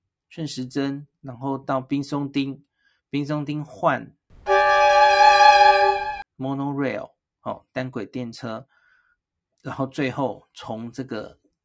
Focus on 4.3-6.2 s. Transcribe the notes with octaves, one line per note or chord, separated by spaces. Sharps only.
G4 D5 G#5